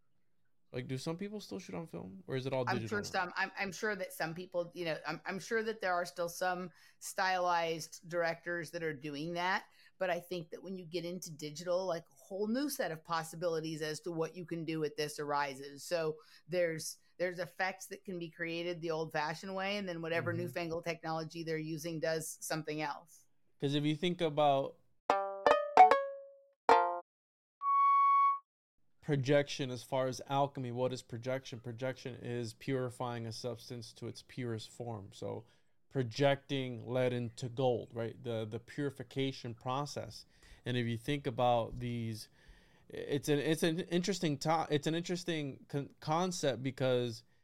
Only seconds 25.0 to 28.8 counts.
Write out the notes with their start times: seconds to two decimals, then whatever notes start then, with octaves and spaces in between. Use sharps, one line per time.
25.10 G3
25.46 D5 D#5
25.77 A3 F#5
25.91 C#5
26.69 F3 A#4
27.64 C#6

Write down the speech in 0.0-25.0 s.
Like, do some people still shoot on film, or is it all digital? I'm sure some. I'm, I'm sure that some people, you know, I'm, I'm sure that there are still some stylized directors that are doing that. But I think that when you get into digital, like a whole new set of possibilities as to what you can do with this arises. So there's there's effects that can be created the old-fashioned way, and then whatever mm-hmm. newfangled technology they're using does something else. Because if you think about